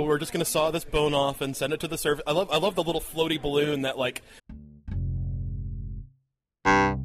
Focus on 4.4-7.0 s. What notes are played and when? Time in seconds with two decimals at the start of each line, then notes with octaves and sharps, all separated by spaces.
4.49 D2
4.88 F1 G#2
6.66 C2 G2 C3